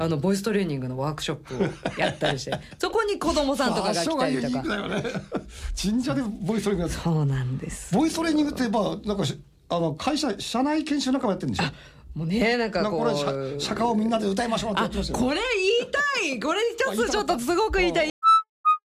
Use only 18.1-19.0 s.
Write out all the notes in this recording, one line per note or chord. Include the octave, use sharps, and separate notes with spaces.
E6
D#6